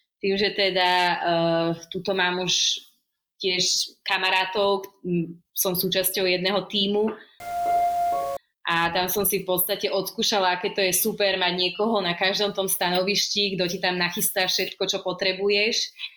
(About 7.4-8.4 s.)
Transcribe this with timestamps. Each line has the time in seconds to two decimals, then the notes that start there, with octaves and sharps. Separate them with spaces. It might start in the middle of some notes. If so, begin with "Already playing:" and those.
Already playing: F5
7.66 F5
8.12 C#5